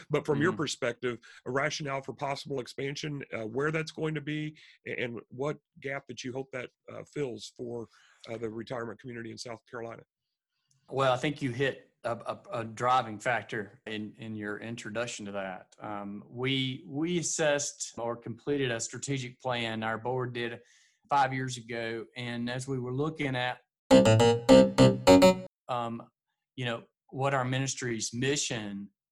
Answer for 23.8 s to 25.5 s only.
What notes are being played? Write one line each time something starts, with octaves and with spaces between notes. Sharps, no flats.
C2 C3
A2
A#2
C2 C3
C2 C3
F#2 F#3
F#3